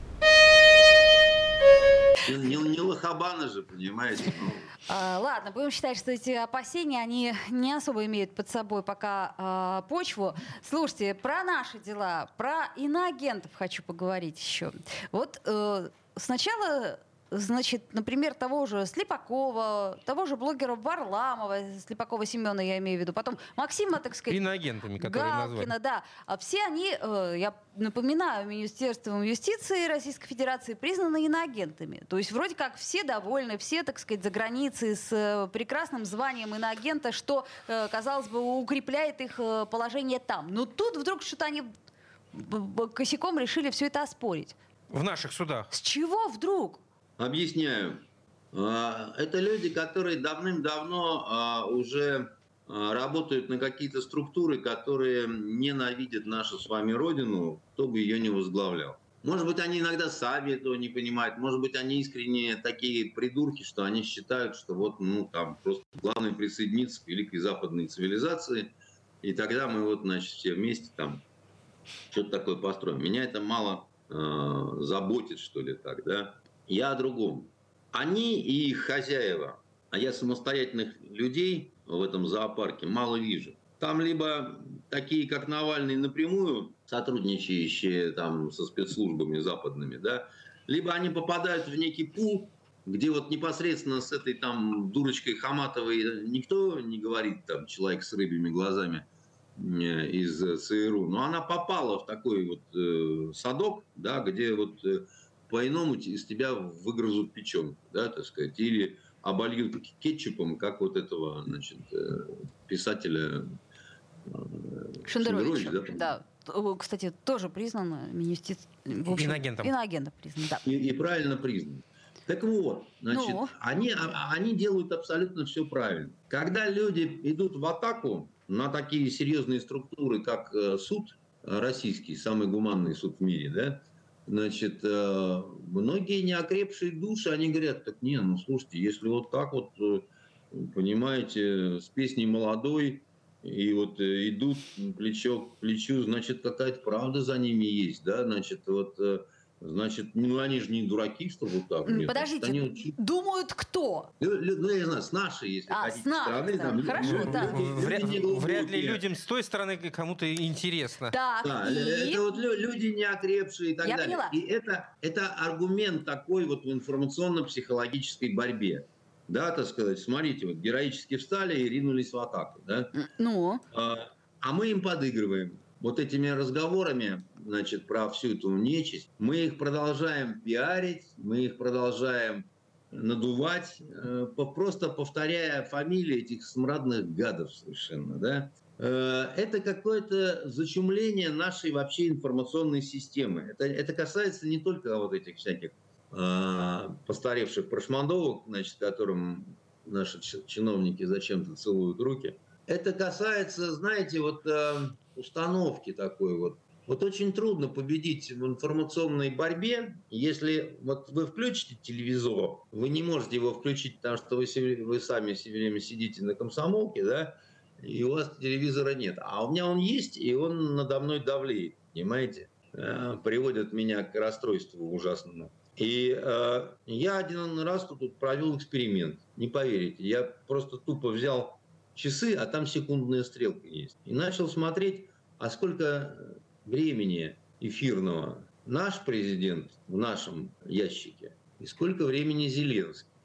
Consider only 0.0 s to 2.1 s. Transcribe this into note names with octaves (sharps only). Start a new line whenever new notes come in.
D#5
C#5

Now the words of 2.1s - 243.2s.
Не, не, не лохабана же, понимаете? Ну. А, ладно, будем считать, что эти опасения, они не особо имеют под собой пока а, почву. Слушайте, про наши дела, про иноагентов хочу поговорить еще. Вот э, сначала значит, например, того же Слепакова, того же блогера Варламова, Слепакова Семена, я имею в виду, потом Максима, так сказать... Иноагентами, которые Галкина, назвали. да. А все они, э, я напоминаю, Министерством юстиции Российской Федерации признаны иноагентами. То есть вроде как все довольны, все, так сказать, за границей с э, прекрасным званием иноагента, что, э, казалось бы, укрепляет их положение там. Но тут вдруг что-то они косяком решили все это оспорить. В наших судах. С чего вдруг? Объясняю. А, это люди, которые давным-давно а, уже а, работают на какие-то структуры, которые ненавидят нашу с вами родину, кто бы ее не возглавлял. Может быть, они иногда сами этого не понимают, может быть, они искренне такие придурки, что они считают, что вот, ну, там, просто главное присоединиться к великой западной цивилизации, и тогда мы вот, значит, все вместе там что-то такое построим. Меня это мало э, заботит, что ли, так, да. Я о другом. Они и их хозяева, а я самостоятельных людей в этом зоопарке мало вижу. Там либо такие, как Навальный, напрямую сотрудничающие там со спецслужбами западными, да, либо они попадают в некий пул, где вот непосредственно с этой там дурочкой Хаматовой никто не говорит, там, человек с рыбьими глазами, из ЦРУ, но она попала в такой вот э, садок, да, где вот э, по-иному из тебя выгрызут печенку, да, так сказать, или обольют кетчупом, как вот этого, значит, э, писателя э, Шендерович, Шендерович да? да. Кстати, тоже признан министер... Иноагентом. Иноагентом признан, да. И, и правильно признан. Так вот, значит, ну. они, а, они делают абсолютно все правильно. Когда люди идут в атаку на такие серьезные структуры, как э, суд российский, самый гуманный суд в мире, да, значит, э, многие неокрепшие души, они говорят, так не, ну слушайте, если вот так вот, э, понимаете, с песней молодой, и вот идут плечо к плечу, значит, какая-то правда за ними есть, да, значит, вот Значит, ну они же не дураки, что вот так. Нет, Подождите, они... думают кто? Ну, ну, я знаю, с нашей, если а, хотите, с нашей стороны. Там, Хорошо, ну, да. Люди, вряд, люди вряд ли людям с той стороны кому-то интересно. Так, да, и... Это вот люди неокрепшие и так я далее. Поняла. И это, это аргумент такой вот в информационно-психологической борьбе. Да, так сказать, смотрите, вот героически встали и ринулись в атаку. Да? Ну? А, а мы им подыгрываем вот этими разговорами, значит, про всю эту нечисть, мы их продолжаем пиарить, мы их продолжаем надувать, э, просто повторяя фамилии этих смрадных гадов совершенно, да. Э, это какое-то зачумление нашей вообще информационной системы. Это, это касается не только вот этих всяких э, постаревших прошмандовок, значит, которым наши чиновники зачем-то целуют руки. Это касается, знаете, вот установки такой вот. Вот очень трудно победить в информационной борьбе, если вот вы включите телевизор, вы не можете его включить, потому что вы, вы сами все время сидите на комсомолке, да, и у вас телевизора нет. А у меня он есть, и он надо мной давлеет, понимаете? Э, приводит меня к расстройству ужасному. И э, я один раз тут провел эксперимент, не поверите. Я просто тупо взял часы, а там секундная стрелка есть. И начал смотреть, а сколько времени эфирного наш президент в нашем ящике, и сколько времени Зеленский.